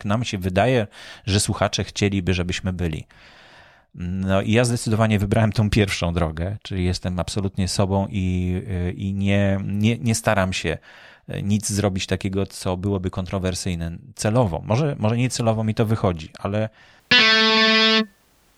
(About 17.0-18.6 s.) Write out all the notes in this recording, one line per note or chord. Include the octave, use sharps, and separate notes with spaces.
B3
A3